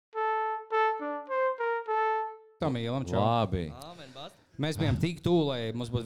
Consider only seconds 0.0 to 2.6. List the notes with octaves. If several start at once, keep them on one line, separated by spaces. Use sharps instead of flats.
A4
A4
D4
C5
A#4
A4